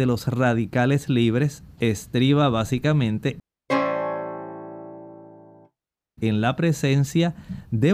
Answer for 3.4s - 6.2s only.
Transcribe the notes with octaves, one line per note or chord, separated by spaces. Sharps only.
A2 E3 G3 C#4 C5